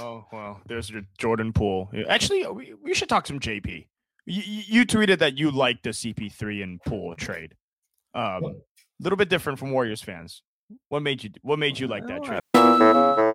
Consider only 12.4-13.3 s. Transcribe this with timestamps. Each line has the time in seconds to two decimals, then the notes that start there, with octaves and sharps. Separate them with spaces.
12.54 A#2 B3 E4 E6
12.80 A2
12.94 C#3
13.17 A2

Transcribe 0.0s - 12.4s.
Oh well, there's your Jordan Poole. Actually, we, we should talk some JP. You, you tweeted that you liked the CP3 and Poole trade. A um, little bit different from Warriors fans. What made you? What made you like that trade?